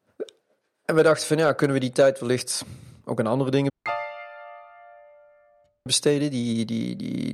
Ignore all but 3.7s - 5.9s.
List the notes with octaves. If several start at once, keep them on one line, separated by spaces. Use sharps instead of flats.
D5 F5 A5 D#6 C7